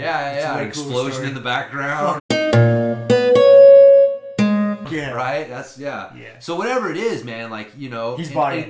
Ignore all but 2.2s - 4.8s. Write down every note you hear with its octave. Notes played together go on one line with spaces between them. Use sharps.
D#4
A#2
B3
C#5
G#3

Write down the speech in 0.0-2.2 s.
yeah, It's yeah, an explosion story. in the background.